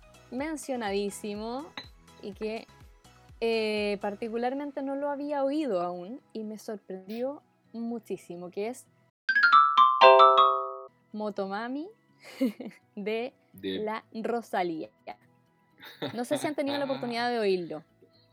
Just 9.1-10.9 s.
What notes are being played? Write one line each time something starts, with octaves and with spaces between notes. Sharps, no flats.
G6
G#6
F6 G6
D6 E6
C6 D6
G4 C5 E5 G5 A#5 C6
D6 E6
C#6 D#6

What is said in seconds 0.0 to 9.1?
mencionadísimo y que eh, particularmente no lo había oído aún y me sorprendió muchísimo, que es